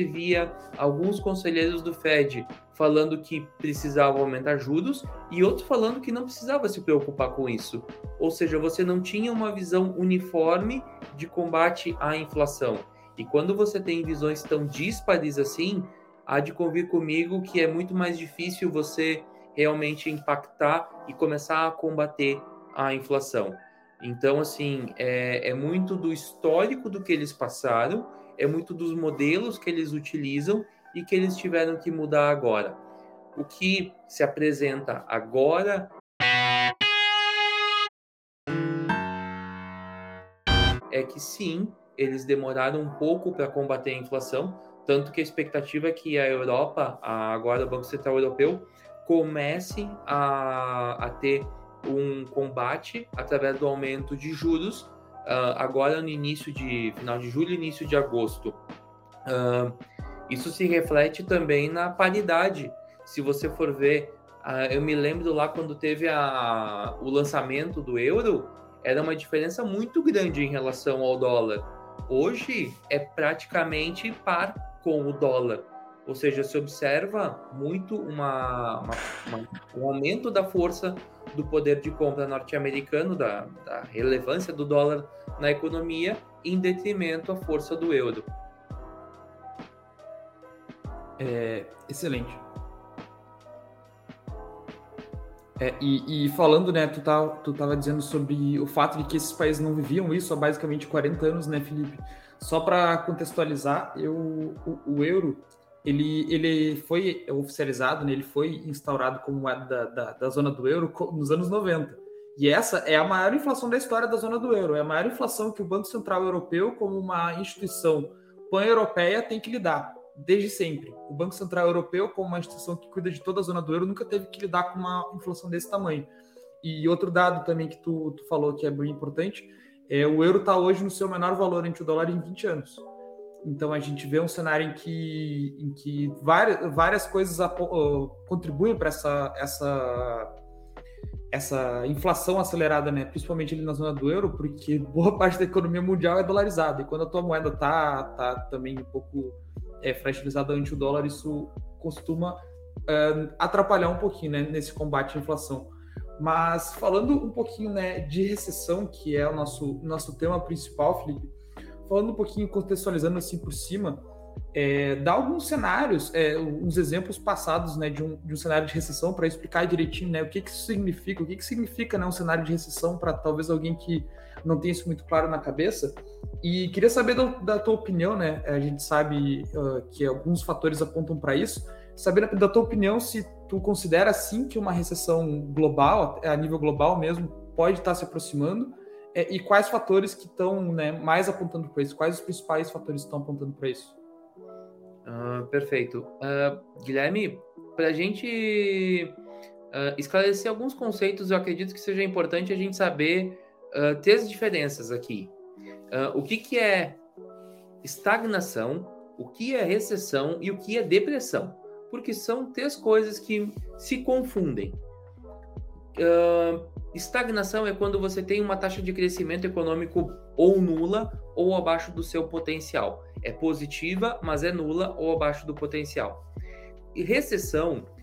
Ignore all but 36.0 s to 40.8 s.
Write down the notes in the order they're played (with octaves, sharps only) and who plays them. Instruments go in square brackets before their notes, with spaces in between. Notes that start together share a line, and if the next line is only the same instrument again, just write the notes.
[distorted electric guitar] F#4 B4
G#4
[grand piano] D3 E3
F#2 A5 G6
[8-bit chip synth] G#1 C#2 F#2 [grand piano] B2 [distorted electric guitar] G5